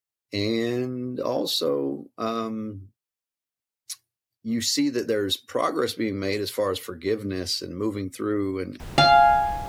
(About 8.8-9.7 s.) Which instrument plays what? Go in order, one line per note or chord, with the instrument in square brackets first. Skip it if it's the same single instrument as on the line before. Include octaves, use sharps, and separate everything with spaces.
[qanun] F5 [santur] G#5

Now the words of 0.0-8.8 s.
And also, um, you see that there's progress being made as far as forgiveness and moving through and,